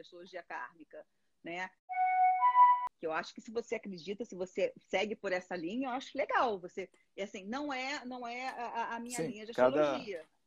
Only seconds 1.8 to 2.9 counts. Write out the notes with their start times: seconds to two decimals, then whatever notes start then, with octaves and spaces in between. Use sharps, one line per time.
1.91 F#5
2.41 B5